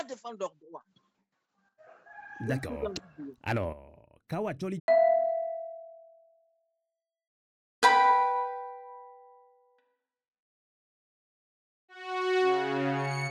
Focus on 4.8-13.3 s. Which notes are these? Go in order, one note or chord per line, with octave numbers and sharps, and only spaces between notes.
E5 F5
B4 G5 B5
F#4
C#3
C#7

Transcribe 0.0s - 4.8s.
défendre leurs droits. D'accord. Alors, Kawacholi,